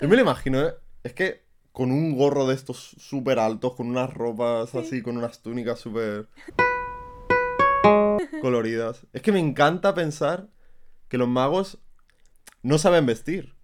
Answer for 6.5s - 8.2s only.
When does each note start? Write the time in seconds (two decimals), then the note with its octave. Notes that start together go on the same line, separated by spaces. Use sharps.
6.59 B4
7.30 B4
7.59 C#5
7.84 G#3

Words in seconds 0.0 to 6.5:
Yo me lo imagino, ¿eh? Es que con un gorro de estos súper altos, con unas ropas así, con unas túnicas súper